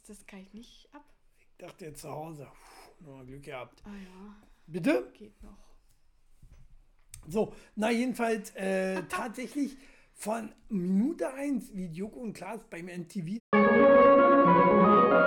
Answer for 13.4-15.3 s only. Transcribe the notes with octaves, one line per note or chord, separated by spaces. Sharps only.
G#3 C#5
A#3
C#4
B3
C#4
F4
C#4
F3 B4
F#3 C#5
G#3
F#3
G#3 D#5
B3
C#4 F5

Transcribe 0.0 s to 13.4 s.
das kann ich nicht ab. Ich dachte jetzt zu Hause. Puh, mal Glück gehabt. Ah ja, Bitte? geht noch. So, na jedenfalls äh, tatsächlich von Minute 1, wie Joko und Klaas beim MTV